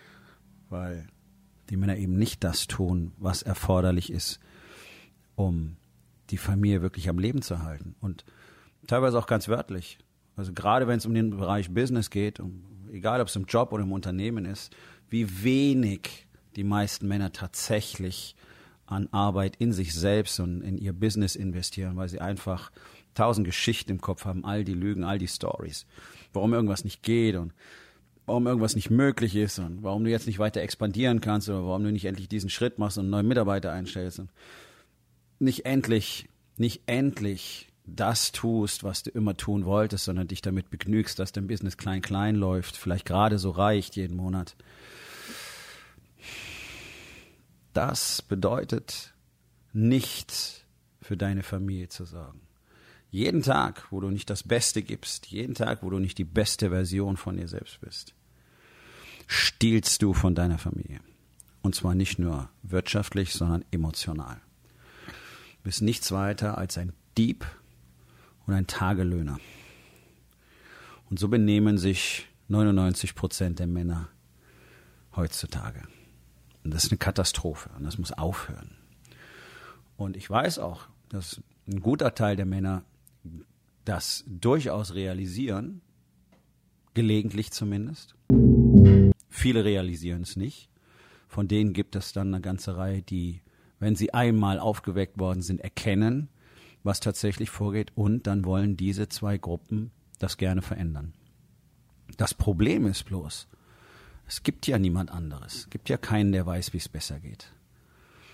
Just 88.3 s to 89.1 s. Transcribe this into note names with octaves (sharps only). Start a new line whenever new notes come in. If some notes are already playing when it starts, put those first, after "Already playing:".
Already playing: C2 A#2 A3
C2
G2